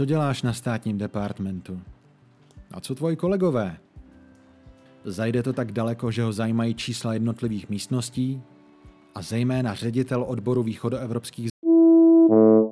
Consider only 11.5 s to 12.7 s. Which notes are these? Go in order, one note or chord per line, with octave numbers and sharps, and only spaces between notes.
E4
A2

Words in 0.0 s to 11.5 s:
děláš na státním departmentu? A co tvoji kolegové? Zajde to tak daleko, že ho zajímají čísla jednotlivých místností a zejména ředitel odboru východoevropských